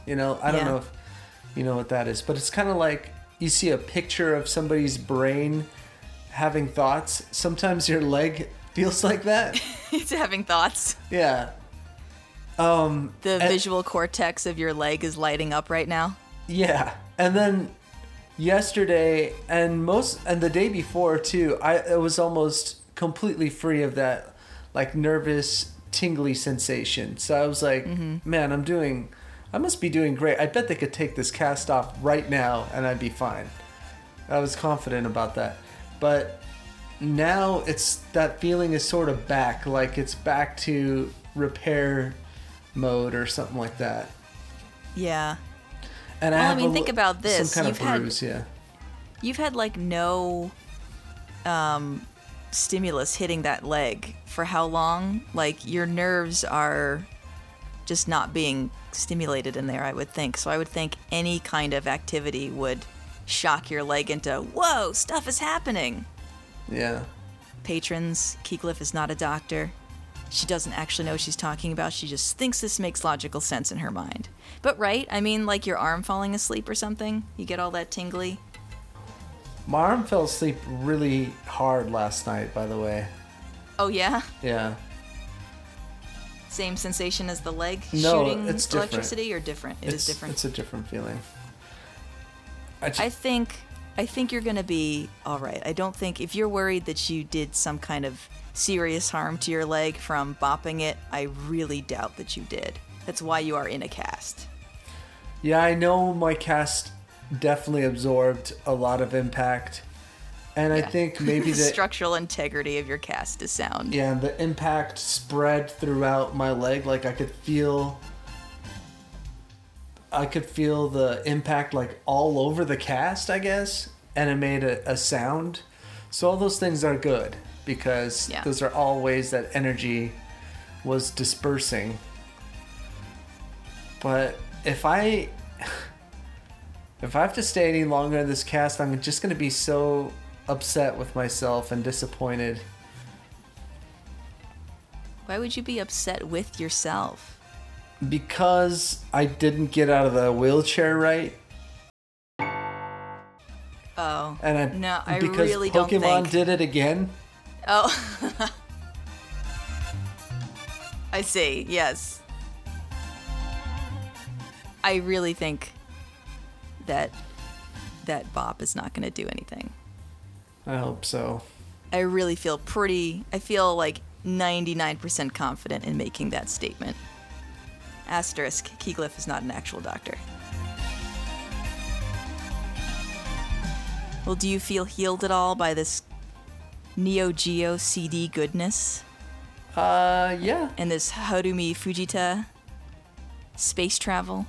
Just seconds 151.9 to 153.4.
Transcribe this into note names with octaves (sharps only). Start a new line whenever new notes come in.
G1 A5 C#7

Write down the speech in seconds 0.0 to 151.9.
You know, I don't Yeah. know if you know what that is, but it's kind of like you see a picture of somebody's brain having thoughts. Sometimes your leg feels like that. He's having thoughts. yeah. Um, The And- visual cortex of your leg is lighting up right now. Yeah, and then yesterday and most and the day before too, I it was almost completely free of that like nervous tingly sensation. So I was like, mm-hmm. man, I'm doing I must be doing great. I bet they could take this cast off right now and I'd be fine. I was confident about that. But now it's that feeling is sort of back, like it's back to repair mode or something like that. Yeah. And Well, I have mean, a think about this. Some kind You've of had- yeah. You've had like no um, stimulus hitting that leg for how long? Like your nerves are just not being stimulated in there, I would think. So I would think any kind of activity would shock your leg into, whoa, stuff is happening. Yeah. patrons. Keyglyph is not a doctor. She doesn't actually know what she's talking about. She just thinks this makes logical sense in her mind. But right, I mean, like your arm falling asleep or something. You get all that tingly. My arm fell asleep really hard last night, by the way. Oh yeah, Yeah. same sensation as the leg No, shooting it's different. electricity, or different? It is it's, different. It's a different feeling. I just, I think, I think you're gonna be all right. I don't think if you're worried that you did some kind of serious harm to your leg from bopping it, I really doubt that you did. That's why you are in a cast. yeah, I know my cast definitely absorbed a lot of impact. And I think maybe the the structural integrity of your cast is sound. yeah, the impact spread throughout my leg. Like I could feel, I could feel the impact like all over the cast, I guess, and it made a, a sound. So all those things are good because Yeah. those are all ways that energy was dispersing. But if I if I have to stay any longer in this cast, I'm just gonna be so upset with myself and disappointed. Why would you be upset with yourself? because I didn't get out of the wheelchair right,